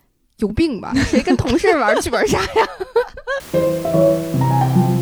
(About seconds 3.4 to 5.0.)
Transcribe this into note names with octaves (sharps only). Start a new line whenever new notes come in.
E3 C5
E5
E3 C#5
C3
A#5
G#5
G5
F3